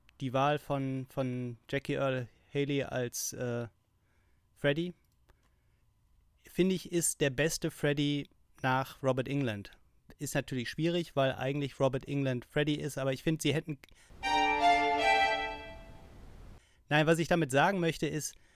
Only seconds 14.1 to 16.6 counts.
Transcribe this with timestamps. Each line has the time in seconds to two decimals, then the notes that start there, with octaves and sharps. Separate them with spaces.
14.23 D4 A4 G5 A#5
14.61 F5 A5
14.99 E5 G5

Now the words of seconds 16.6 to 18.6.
Nein, was ich damit sagen möchte, ist,